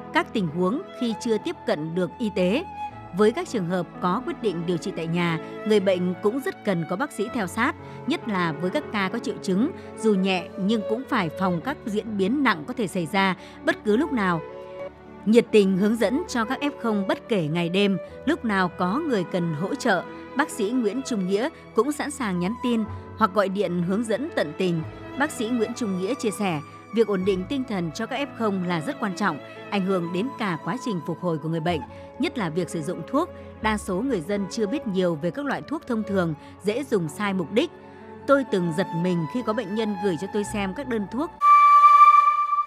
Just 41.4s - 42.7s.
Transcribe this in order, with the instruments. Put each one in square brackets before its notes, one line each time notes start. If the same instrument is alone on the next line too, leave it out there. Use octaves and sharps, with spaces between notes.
[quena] D6